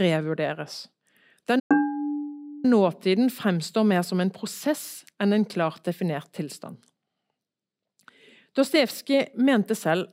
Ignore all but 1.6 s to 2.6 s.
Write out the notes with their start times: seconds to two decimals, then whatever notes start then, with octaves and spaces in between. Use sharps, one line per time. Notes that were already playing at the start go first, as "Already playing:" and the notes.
1.71 D4